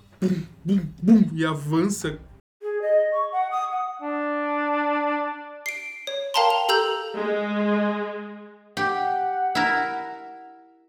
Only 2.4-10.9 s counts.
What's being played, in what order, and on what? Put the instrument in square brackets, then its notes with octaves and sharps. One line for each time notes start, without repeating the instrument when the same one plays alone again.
[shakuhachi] G#4
D#5
C#6
F#5
D#6
F#5
[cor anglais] D4
[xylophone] C7 D7
C#5
A#4 F5 G5 A5 A#5 C6
F7
G4 A4 A#5 E6 G6 F#7
[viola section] G#3
[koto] G4 [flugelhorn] F#5
[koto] E4 A#4